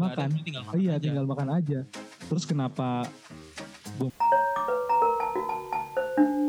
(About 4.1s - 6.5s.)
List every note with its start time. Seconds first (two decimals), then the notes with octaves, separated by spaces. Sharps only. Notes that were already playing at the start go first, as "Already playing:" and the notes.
4.20 A#5
4.32 C#5
4.56 D6
4.68 B4
4.89 A#5
5.02 A#4
5.20 A5
5.36 F#4
5.49 A5
5.73 A5
5.97 C5
6.17 D4